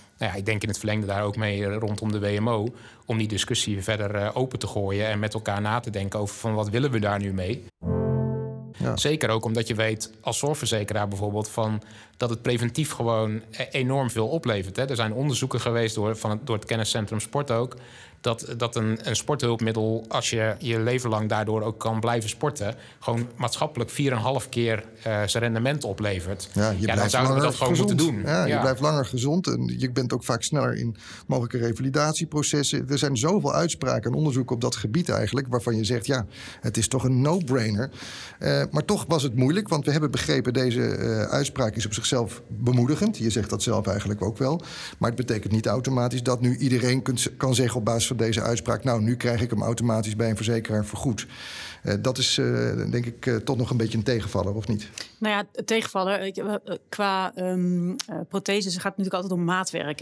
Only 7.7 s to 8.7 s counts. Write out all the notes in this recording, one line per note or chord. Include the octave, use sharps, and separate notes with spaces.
F2 C3 A3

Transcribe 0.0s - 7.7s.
nou ja, ik denk in het verlengde daar ook mee rondom de WMO. Om die discussie verder open te gooien en met elkaar na te denken over van wat willen we daar nu mee.